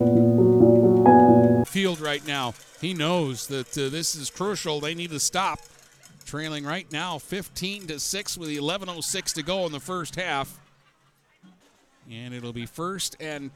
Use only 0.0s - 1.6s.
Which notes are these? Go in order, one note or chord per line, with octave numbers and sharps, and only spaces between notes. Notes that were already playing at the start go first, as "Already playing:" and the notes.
Already playing: A#2 B3
A#2
F#3
A#2
F#3
B3 G#5
A#2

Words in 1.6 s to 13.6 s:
field right now. He knows that uh, this is crucial. They need to stop. Trailing right now 15 to 6 with 11.06 to go in the first half. And it'll be first and